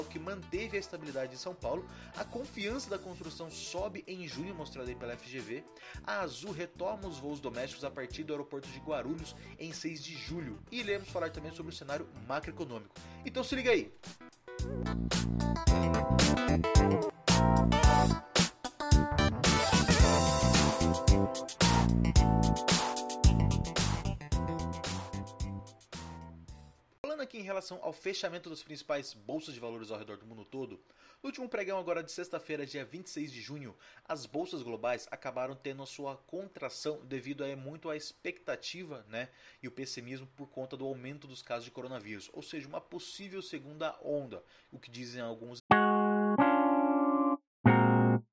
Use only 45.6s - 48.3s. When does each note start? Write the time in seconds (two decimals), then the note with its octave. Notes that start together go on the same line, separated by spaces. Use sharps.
45.71 G#3 F#4
46.38 C#4 D4 F4
47.66 A#2 G#3 C4 D#4 F#4 A#4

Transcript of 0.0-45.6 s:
que manteve a estabilidade em São Paulo, a confiança da construção sobe em junho, mostrada aí pela FGV, a Azul retoma os voos domésticos a partir do aeroporto de Guarulhos em 6 de julho, e iremos falar também sobre o cenário macroeconômico. Então se liga aí! Falando relação ao fechamento das principais bolsas de valores ao redor do mundo todo, no último pregão agora de sexta-feira, dia 26 de junho, as bolsas globais acabaram tendo a sua contração devido a muito à expectativa, né, e o pessimismo por conta do aumento dos casos de coronavírus, ou seja, uma possível segunda onda, o que dizem alguns